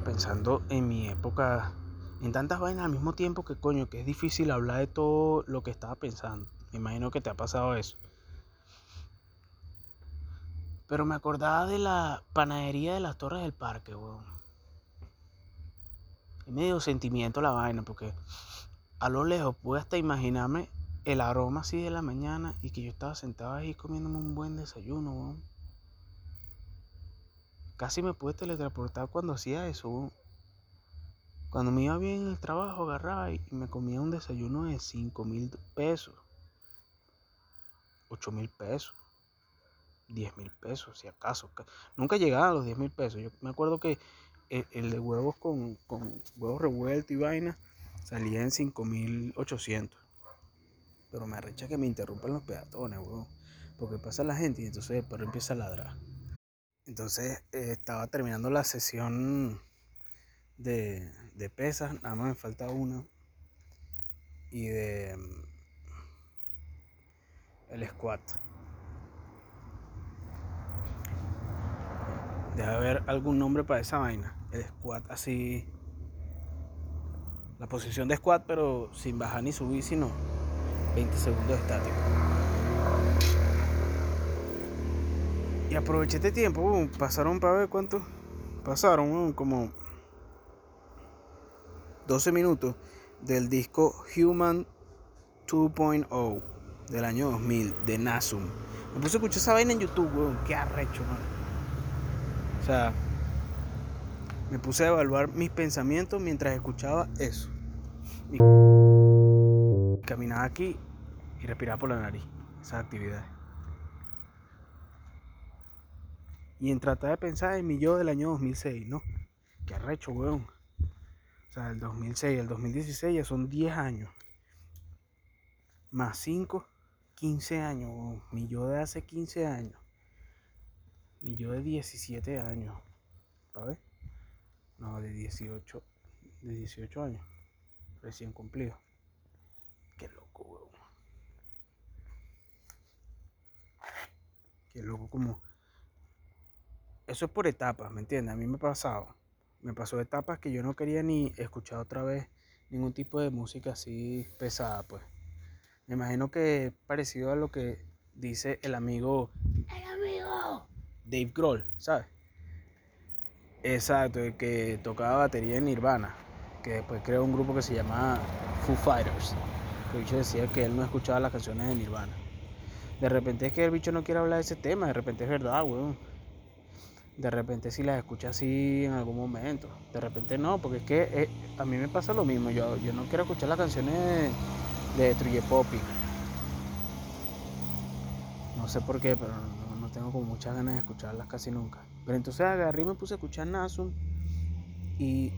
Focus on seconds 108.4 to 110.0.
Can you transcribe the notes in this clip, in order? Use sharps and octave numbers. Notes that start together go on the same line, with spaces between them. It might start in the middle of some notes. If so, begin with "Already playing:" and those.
Already playing: A#2
G2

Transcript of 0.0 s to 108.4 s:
pensando en mi época, en tantas vainas al mismo tiempo que coño, que es difícil hablar de todo lo que estaba pensando. Me imagino que te ha pasado eso. Pero me acordaba de la panadería de las Torres del Parque, weón. Es medio sentimiento la vaina, porque a lo lejos pude hasta imaginarme el aroma así de la mañana y que yo estaba sentado ahí comiéndome un buen desayuno, weón. Casi me pude teletransportar cuando hacía eso, weón. Cuando me iba bien en el trabajo, agarraba y me comía un desayuno de 5 mil pesos. 8 mil pesos. 10 mil pesos, si acaso. Nunca llegaba a los 10 mil pesos. Yo me acuerdo que el, de huevos con, huevos revueltos y vaina salía en 5800. Pero me arrecha que me interrumpan los peatones, huevón. Porque pasa la gente y entonces el perro empieza a ladrar. Entonces eh, estaba terminando la sesión de, de pesas, nada más me falta una. Y de el squat. Debe haber algún nombre para esa vaina. El squat así. La posición de squat, pero sin bajar ni subir, sino 20 segundos estático. Y aproveché este tiempo. pasaron para ver cuánto. Pasaron como 12 minutos del disco Human 2.0 del año 2000 de Nasum. Me puse a escuchar esa vaina en YouTube, weón. Qué arrecho, man. O sea, me puse a evaluar mis pensamientos mientras escuchaba eso. Y